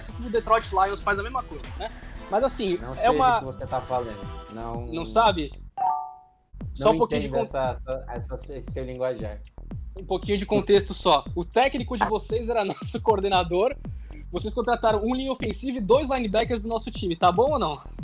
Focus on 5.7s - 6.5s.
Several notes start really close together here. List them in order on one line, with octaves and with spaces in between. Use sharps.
G5 F#5 A#5 A5 D6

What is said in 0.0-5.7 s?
Assim como o Detroit Lions faz a mesma coisa, né? Mas assim, Não é sei uma. que você tá falando. Não, Não sabe?